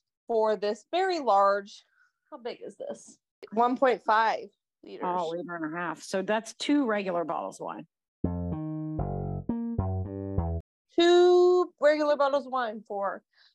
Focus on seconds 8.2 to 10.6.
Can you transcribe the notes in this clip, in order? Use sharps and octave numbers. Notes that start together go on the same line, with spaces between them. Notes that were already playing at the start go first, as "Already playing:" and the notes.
F2
D#3
F#1
A#3
F#2
G2
E2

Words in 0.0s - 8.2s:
for this very large. How big is this? 1.5 liters. Oh, liter and a half. So that's two regular bottles of wine.